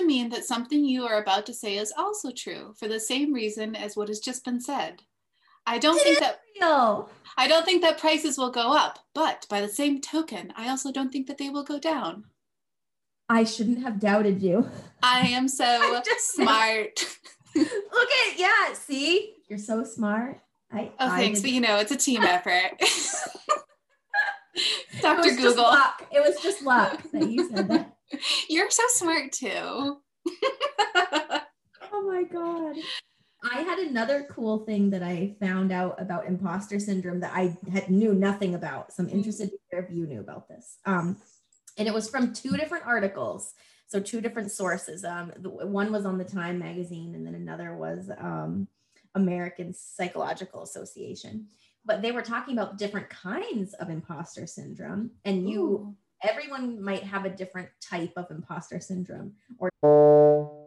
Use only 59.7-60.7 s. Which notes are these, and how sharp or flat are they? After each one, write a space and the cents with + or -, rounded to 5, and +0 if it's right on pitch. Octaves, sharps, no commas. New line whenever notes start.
D3 +20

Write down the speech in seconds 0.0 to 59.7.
mean that something you are about to say is also true for the same reason as what has just been said. I don't it think that real. I don't think that prices will go up, but by the same token, I also don't think that they will go down. I shouldn't have doubted you. I am so smart. Look at yeah, see? You're so smart. I Oh, I thanks, but you know, it's a team effort. Dr. It Google. luck. It was just luck that you said that. You're so smart too. oh my God. I had another cool thing that I found out about imposter syndrome that I had knew nothing about. So I'm interested to hear if you knew about this. Um, and it was from two different articles. So two different sources. Um, the, one was on the Time magazine, and then another was um, American Psychological Association. But they were talking about different kinds of imposter syndrome, and you. Ooh. Everyone might have a different type of imposter syndrome or